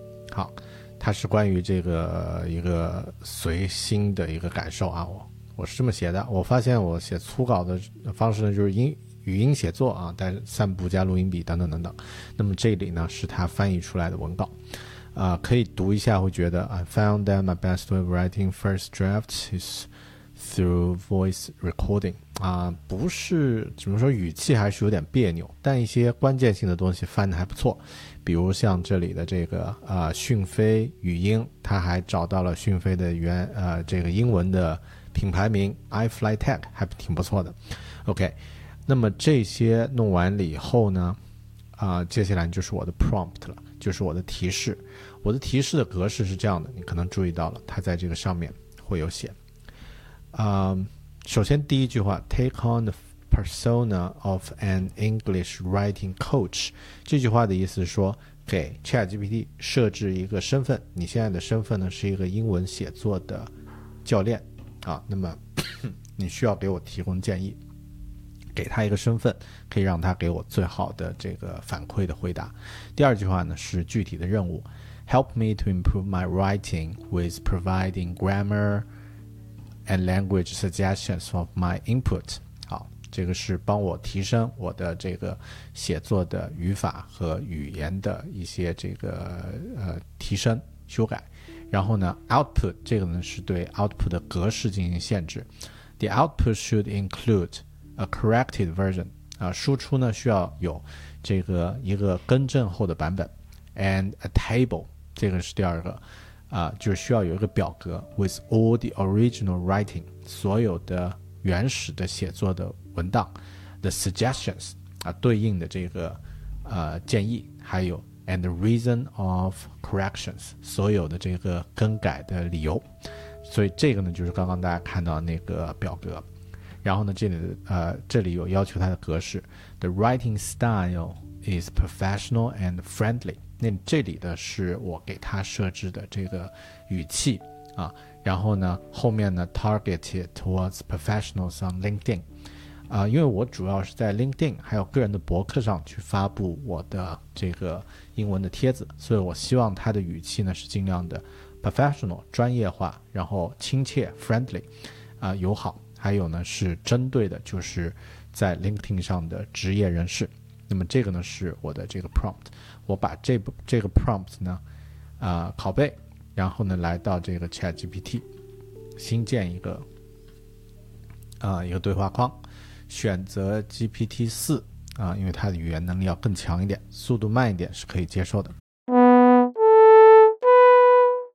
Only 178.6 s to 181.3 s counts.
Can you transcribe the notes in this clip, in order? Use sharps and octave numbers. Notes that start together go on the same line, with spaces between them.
B3
A4
B4